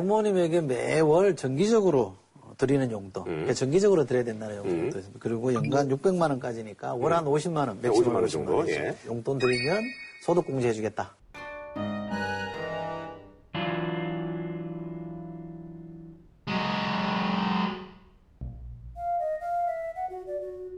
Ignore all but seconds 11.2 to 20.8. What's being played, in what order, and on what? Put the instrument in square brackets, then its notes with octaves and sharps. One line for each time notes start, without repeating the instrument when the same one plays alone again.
[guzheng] D4 F#4 C6 [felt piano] D7
[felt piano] G#2 [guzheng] C3 [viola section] D#5
[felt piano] G2 [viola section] A#4 A#5 [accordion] G#5 F#6
[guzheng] G2 D#3 G#3 [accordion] E3 [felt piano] A#6
[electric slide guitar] E3 F#3 D4 F4
[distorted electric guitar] F#3 G#3
[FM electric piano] A#1
[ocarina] F5
D#5
F5
E5
F#5
F#4
D5
F#4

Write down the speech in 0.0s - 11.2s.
부모님에게 매월 정기적으로 드리는 용돈, 그러니까 정기적으로 드려야 된다는 용돈도 있습니다. 그리고 연간 600만 원까지니까 월 한 50만 원, 맥시멈 50만 원 50만 정도, 원 예. 용돈 드리면 소득공제 해주겠다.